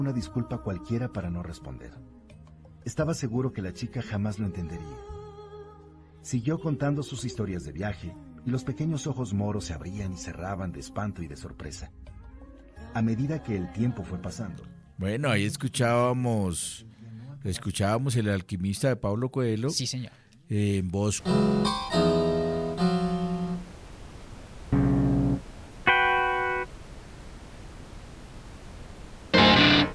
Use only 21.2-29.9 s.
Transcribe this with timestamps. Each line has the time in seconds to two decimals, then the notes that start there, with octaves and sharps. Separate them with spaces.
21.26 C#2 E3 F#3
21.65 C5 G5 G#5 B5 C#6 D6
21.90 E2 F3 D#4 E4 A#5
22.78 F3 F#3
24.72 B1 C#3
25.87 F#4 B4 G5
29.34 F#1 D2 C5 G#5
29.56 C3 D4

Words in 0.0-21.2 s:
una disculpa cualquiera para no responder. Estaba seguro que la chica jamás lo entendería Siguió contando sus historias de viaje y los pequeños ojos moros se abrían y cerraban de espanto y de sorpresa. A medida que el tiempo fue pasando. Bueno, ahí escuchábamos, escuchábamos el alquimista de Pablo Coelho. Sí, señor. en voz